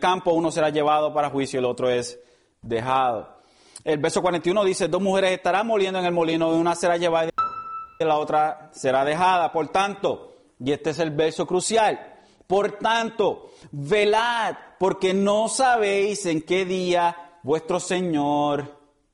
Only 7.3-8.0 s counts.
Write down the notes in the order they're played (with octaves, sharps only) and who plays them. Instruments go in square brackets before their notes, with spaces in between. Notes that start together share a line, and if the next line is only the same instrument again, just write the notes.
[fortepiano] E6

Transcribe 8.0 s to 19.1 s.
y la otra será dejada. Por tanto, y este es el verso crucial, por tanto, velad, porque no sabéis en qué día vuestro Señor